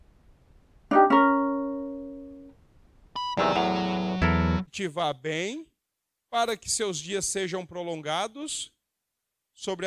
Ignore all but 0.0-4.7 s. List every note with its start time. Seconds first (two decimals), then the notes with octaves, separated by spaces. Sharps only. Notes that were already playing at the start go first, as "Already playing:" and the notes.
0.91 D4 D#4 G4
1.10 C#4 A#4
3.16 B5
3.37 E2 C3 D#3 F#3 D5 G#5 A#5 E6
3.56 E2 A2 F#5 F7
4.22 E2 E4 A4 A#4